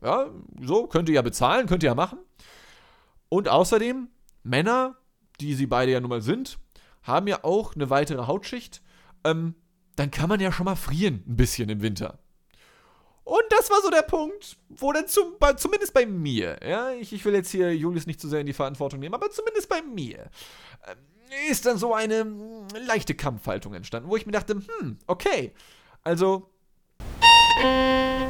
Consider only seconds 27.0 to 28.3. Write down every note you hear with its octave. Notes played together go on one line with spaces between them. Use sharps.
A#5
C4